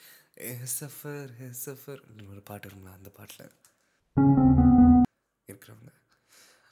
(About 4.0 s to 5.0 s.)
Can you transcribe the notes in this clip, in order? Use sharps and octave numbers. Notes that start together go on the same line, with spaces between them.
C#3 C#4
C4
D#2
B3
D#2
B3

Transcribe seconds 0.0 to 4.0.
ஹே சஃபர் ஹே சஃபர் ஒரு பாட்டு இருக்குங்களா அந்த பாட்டில்.